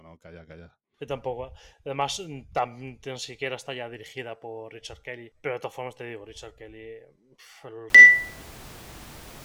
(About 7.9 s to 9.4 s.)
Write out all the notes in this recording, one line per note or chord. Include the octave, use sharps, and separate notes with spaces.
B6